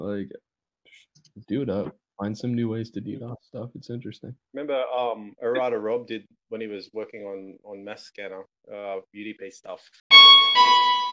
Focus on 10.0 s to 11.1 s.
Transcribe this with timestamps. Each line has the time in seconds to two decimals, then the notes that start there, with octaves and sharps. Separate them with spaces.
10.12 C#6
10.56 B5